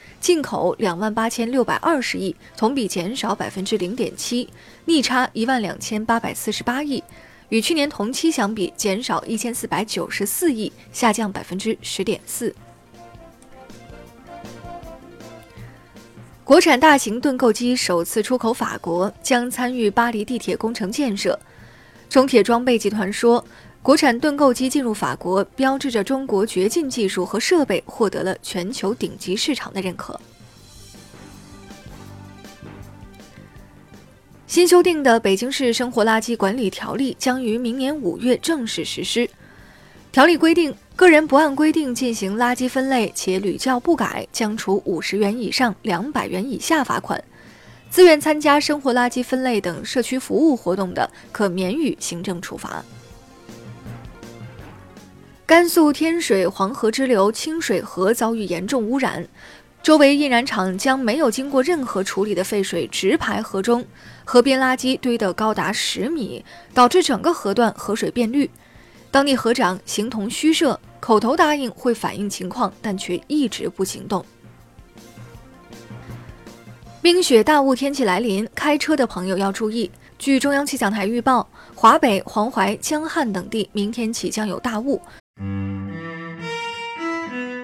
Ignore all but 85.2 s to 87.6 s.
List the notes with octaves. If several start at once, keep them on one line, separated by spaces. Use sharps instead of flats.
G2
E3
A#4
E4
B3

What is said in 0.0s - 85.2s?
进口两万八千六百二十亿，同比减少百分之零点七，逆差一万两千八百四十八亿，与去年同期相比减少一千四百九十四亿，下降百分之十点四。国产大型盾构机首次出口法国，将参与巴黎地铁工程建设。中铁装备集团说，国产盾构机进入法国，标志着中国掘进技术和设备获得了全球顶级市场的认可。新修订的《北京市生活垃圾管理条例》将于明年五月正式实施。条例规定，个人不按规定进行垃圾分类且屡教不改，将处五十元以上两百元以下罚款。自愿参加生活垃圾分类等社区服务活动的，可免予行政处罚。甘肃天水黄河支流清水河遭遇严重污染，周围印染厂将没有经过任何处理的废水直排河中，河边垃圾堆得高达十米，导致整个河段河水变绿。当地河长形同虚设，口头答应会反映情况，但却一直不行动。冰雪大雾天气来临，开车的朋友要注意。据中央气象台预报，华北、黄淮、江汉等地明天起将有大雾，